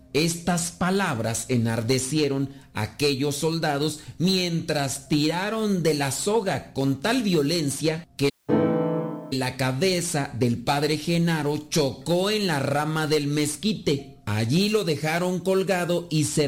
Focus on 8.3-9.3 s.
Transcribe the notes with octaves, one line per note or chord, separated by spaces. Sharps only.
D3 E3 A3 C4 D#4 E4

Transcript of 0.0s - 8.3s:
Estas palabras enardecieron a aquellos soldados mientras tiraron de la soga con tal violencia que